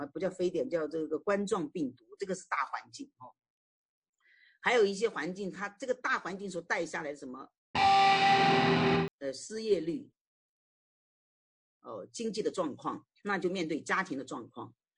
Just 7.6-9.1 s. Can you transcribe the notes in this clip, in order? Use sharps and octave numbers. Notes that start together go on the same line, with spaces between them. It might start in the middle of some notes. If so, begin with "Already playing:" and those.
E2 G4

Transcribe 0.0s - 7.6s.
不叫非典，叫这个冠状病毒，这个是大环境哦。还有一些环境，它这个大环境所带下来什么？